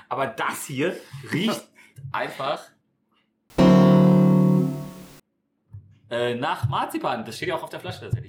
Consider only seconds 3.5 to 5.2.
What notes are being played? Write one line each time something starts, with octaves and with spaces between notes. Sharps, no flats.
D3 F#3 A#3 C4 E4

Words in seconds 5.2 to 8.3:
äh, nach Marzipan. Das steht ja auch auf der Flasche tatsächlich.